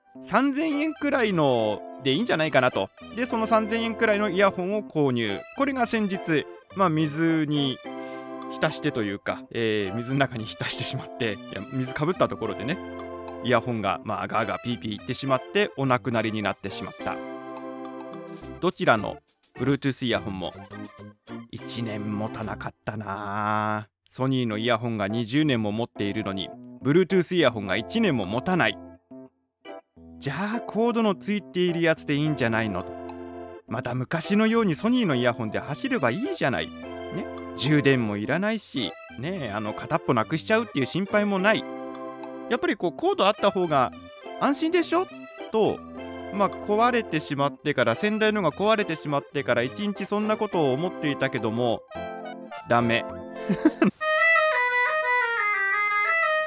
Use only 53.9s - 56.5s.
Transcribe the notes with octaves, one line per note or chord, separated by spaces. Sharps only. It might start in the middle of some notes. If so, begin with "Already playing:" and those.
D#5
E5
D#5
B4
B4
D#5
B4
A#4
G#4
G4
G#4
G#4
E5
D#5